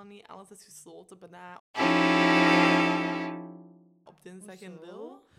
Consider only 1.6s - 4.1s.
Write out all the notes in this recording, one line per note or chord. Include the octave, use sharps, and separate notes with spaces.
F3 C#4 D#4 E4 G4 A4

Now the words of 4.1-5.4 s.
op dinsdag in Lille.